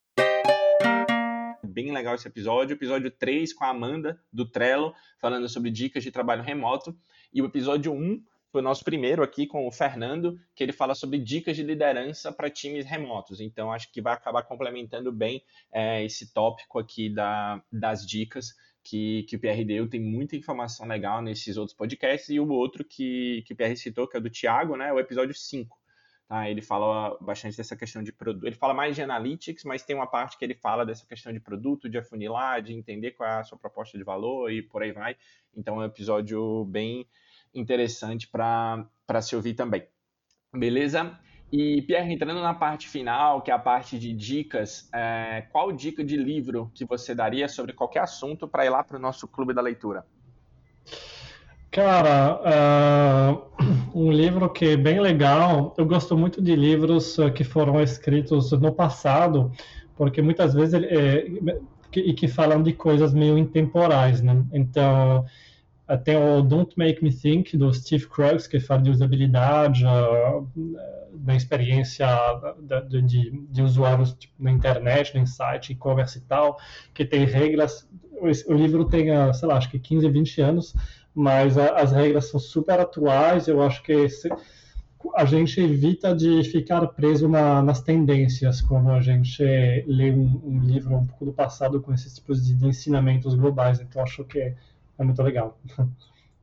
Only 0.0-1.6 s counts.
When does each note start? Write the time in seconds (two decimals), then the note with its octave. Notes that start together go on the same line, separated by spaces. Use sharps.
0.18 G4 C5 D#5 G5
0.44 D5 G#5
0.80 G3 A#3
1.08 A#3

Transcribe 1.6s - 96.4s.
É bem legal esse episódio. Episódio 3 com a Amanda, do Trello, falando sobre dicas de trabalho remoto. E o episódio 1 foi o nosso primeiro aqui com o Fernando, que ele fala sobre dicas de liderança para times remotos. Então, acho que vai acabar complementando bem é, esse tópico aqui da, das dicas que, que o Pierre deu. Tem muita informação legal nesses outros podcasts. E o outro que, que o Pierre citou, que é do Thiago, né, o episódio 5. Tá, ele fala bastante dessa questão de produto. Ele fala mais de analytics, mas tem uma parte que ele fala dessa questão de produto, de afunilar, de entender qual é a sua proposta de valor e por aí vai. Então é um episódio bem, interessante para se ouvir também. Beleza? E, Pierre, entrando na parte final, que é a parte de dicas, é, qual dica de livro que você daria sobre qualquer assunto para ir lá para o nosso clube da leitura? Cara, uh, um livro que é bem legal. Eu gosto muito de livros uh, que foram escritos no passado, porque muitas vezes é, e que falam de coisas meio intemporais, né? Então, tem o Don't Make Me Think, do Steve Kruggs, que fala de usabilidade, uh, da experiência de, de, de usuários tipo, na internet, no site, e-commerce e tal, que tem regras. O, livro tem, uh, sei lá, acho que 15, 20 anos, mas as regras são super atuais. Eu acho que se, a gente evita de ficar preso na, nas tendências quando a gente lê um, um, livro um pouco do passado com esses tipos de, de ensinamentos globais. Então, acho que é muito legal.